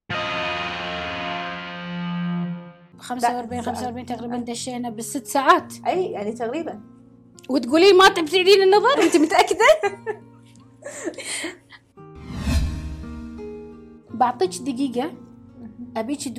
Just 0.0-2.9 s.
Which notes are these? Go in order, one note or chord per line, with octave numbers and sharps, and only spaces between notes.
F3 D#5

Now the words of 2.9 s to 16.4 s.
45 لا، 45 تقريبا. دشينا بالست ساعات أي يعني تقريبا وتقولين ما تبتعدين النظر؟ انت متأكدة؟ بعطيك دقيقة. أبيك